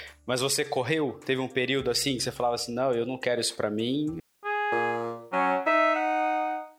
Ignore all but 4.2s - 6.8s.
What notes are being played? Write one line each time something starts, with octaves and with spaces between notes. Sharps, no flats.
G#4
A#2
F#3 C#4
D#4 E5
F#5